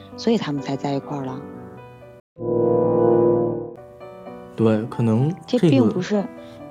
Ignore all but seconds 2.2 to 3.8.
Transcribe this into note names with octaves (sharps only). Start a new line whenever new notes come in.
A1 A#2 D#3 F3 B4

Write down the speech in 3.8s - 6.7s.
对，可能这并不是。